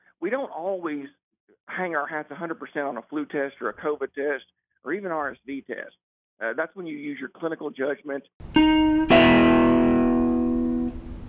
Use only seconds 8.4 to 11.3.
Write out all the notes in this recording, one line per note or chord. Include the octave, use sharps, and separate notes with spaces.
D#4
B3 E4 F#4 B4 E5